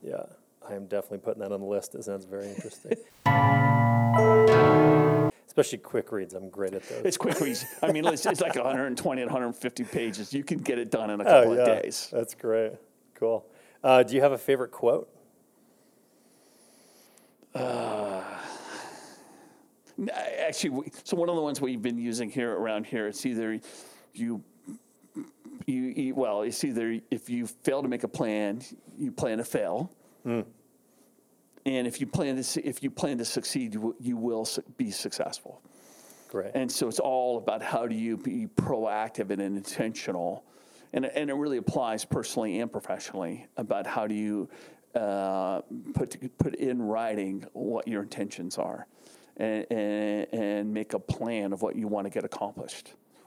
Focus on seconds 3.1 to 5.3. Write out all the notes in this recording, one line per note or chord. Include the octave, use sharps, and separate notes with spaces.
A#2 C#3 A5 B5
A4 E5 B5
B2 D3 D#3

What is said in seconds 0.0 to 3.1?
Yeah, I am definitely putting that on the list. It sounds very interesting,